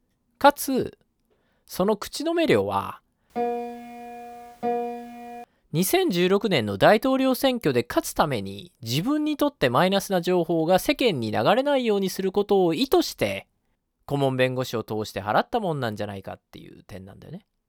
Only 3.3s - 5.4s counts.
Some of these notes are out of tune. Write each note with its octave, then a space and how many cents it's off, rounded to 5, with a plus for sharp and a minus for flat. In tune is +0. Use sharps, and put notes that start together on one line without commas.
A#3 +40
A#3 +40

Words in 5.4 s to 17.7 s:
2016年の大統領選挙で勝つために自分にとってマイナスな情報が世間に流れないようにすることを意図して 顧問弁護士を通して払ったもんなんじゃないかっていう点なんだよね。